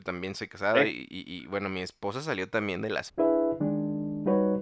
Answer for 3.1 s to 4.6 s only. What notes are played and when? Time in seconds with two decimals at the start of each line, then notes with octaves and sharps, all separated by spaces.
3.18 D4 E4 G#4 B4 E5
3.60 D#3 G#3 D4
4.26 G3 D#4 F#4 B4 C#5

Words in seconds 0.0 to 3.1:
también soy casado y, y- y, bueno, mi esposa salió también de las